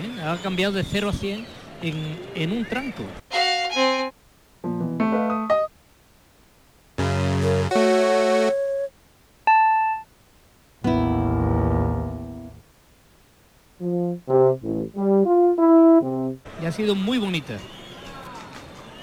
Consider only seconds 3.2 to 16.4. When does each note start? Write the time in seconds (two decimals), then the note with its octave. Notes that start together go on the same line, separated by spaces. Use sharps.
3.31 F#4 F5
3.71 C4 G#5
4.64 A#2 F3
4.80 B2 E3
5.00 A3 C4
5.12 B4 D#5 F5
5.30 D#6
5.50 D#5
6.98 F#2 C#3
7.43 A#4
7.71 A3 F#4 C#5
9.47 A5
10.84 A1 D#2 B3 E4
13.81 F3
14.29 C3
14.63 A1
14.95 G3
15.25 F4
15.59 E4
16.02 C3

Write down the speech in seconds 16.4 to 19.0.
y ha sido muy bonita.